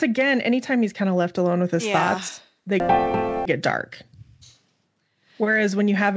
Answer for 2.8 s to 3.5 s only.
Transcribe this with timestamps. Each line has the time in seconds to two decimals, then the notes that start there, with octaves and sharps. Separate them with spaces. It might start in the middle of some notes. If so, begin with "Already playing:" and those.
Already playing: F3 C4 D5 F5
2.89 A3 G5
3.14 A3